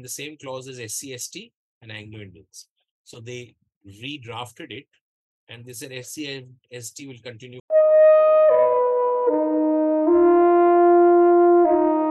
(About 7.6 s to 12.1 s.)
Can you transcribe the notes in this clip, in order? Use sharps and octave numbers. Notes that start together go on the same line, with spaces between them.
D#5
B4
D#4
F4
D#4